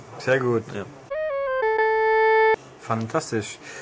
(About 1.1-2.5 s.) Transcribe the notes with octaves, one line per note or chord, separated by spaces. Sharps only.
C#5
D#5
C#5
C5
A4
A4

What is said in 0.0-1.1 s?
Sehr gut. Ja.